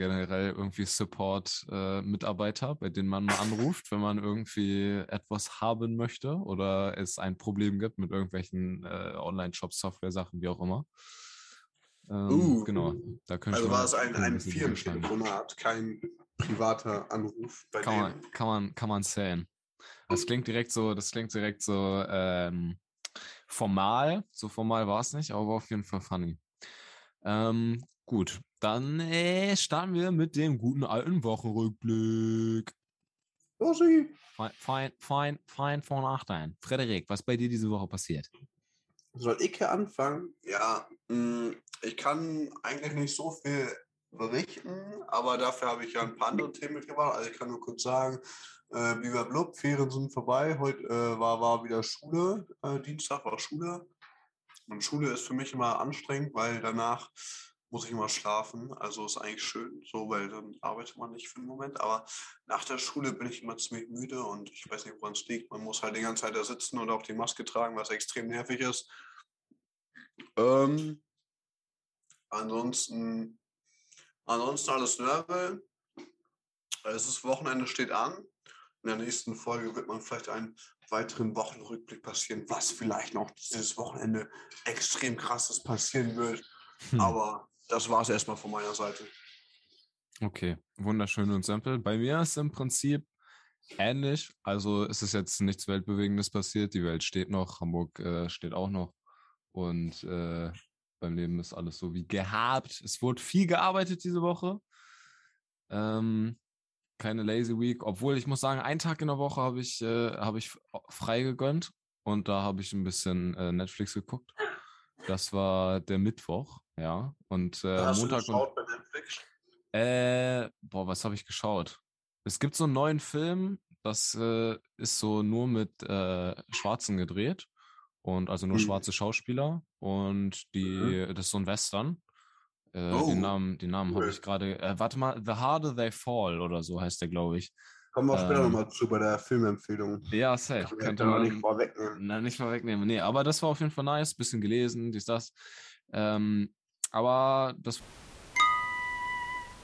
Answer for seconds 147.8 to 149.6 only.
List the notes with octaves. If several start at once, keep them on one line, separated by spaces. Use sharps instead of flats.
B5 D#6 C7